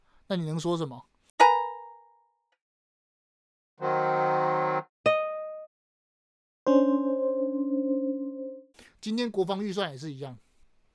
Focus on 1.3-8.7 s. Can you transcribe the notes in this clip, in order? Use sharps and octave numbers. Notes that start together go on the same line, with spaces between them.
A#4 B4 G#5 A#5
D#3 F#3 C4
D#5
C#4 D4 C5